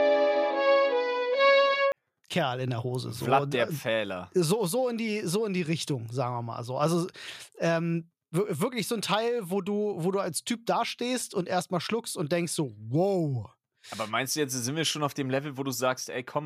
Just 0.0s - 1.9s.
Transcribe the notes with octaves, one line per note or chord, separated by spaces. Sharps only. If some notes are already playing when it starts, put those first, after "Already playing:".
Already playing: C#4 E4 G#4 D5
C#5
B4
C#5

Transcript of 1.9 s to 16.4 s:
Kerl in der Hose. So, Vlad der Pfähler. so, so in die, so in die Richtung, sagen wir mal so. Also ähm, wirklich so ein Teil, wo du, wo du als Typ dastehst und erstmal schluckst und denkst so, wow. Aber meinst du jetzt, sind wir schon auf dem Level, wo du sagst, ey, komm,